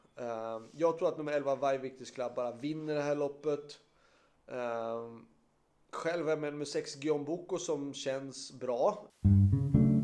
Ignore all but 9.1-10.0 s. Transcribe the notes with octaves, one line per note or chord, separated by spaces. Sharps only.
G2
C#3
C#3 F#3 A3 D4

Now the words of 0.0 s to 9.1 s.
Ehm, jag tror att nummer 11 Vajviktis Club bara vinner det här loppet. Ehm, själv är med nummer 6 Gionboko, som känns bra.